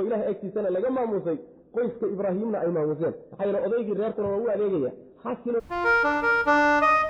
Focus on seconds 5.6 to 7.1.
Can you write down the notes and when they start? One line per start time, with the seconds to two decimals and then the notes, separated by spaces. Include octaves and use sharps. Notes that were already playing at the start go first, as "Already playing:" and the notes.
5.70 F4
5.84 A#4
6.04 D4
6.22 A#4
6.46 D4
6.82 D#5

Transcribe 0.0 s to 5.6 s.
ilahay agtiisana laga maamuusay qoyska ibraahimna ay maamuuseen. Maxaa yeele odaygii reerkuna waa u adeegaya xaaskiina